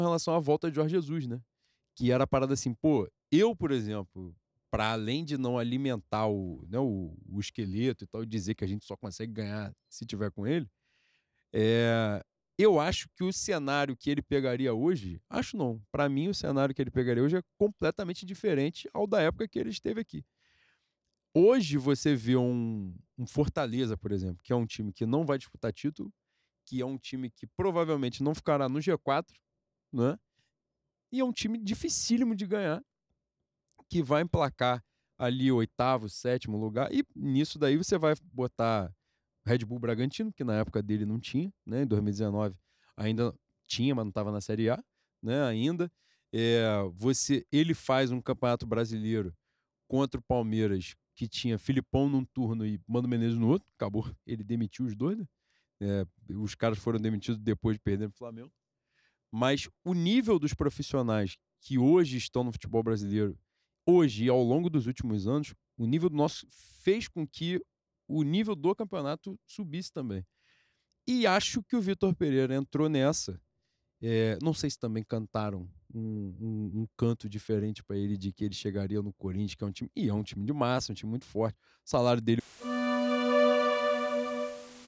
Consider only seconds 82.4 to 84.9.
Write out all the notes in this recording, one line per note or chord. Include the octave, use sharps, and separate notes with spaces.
B3 D5